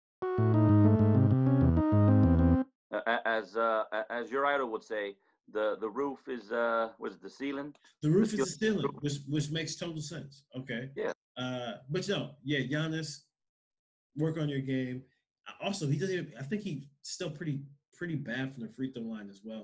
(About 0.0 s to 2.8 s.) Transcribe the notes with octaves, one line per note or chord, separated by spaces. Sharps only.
F#4
A2
D#4
G#2
A3
G#2
C3
C3
C#4
E2
D#4
G#2
C4
E2
C4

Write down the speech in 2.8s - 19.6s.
As uh, as your idol would say, the the roof is uh was the ceiling. The roof is the ceiling, which which makes total sense. Okay. Yeah. Uh, but no, yeah, Giannis, work on your game. Also, he doesn't. Even, I think he's still pretty pretty bad from the free throw line as well.